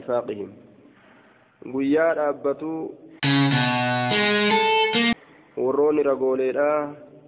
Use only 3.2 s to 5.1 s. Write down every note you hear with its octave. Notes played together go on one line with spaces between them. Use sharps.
C#3
B2
G#3
A4
A#3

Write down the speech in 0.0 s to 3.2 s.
nifaaqihim guyyaa dhaabbatu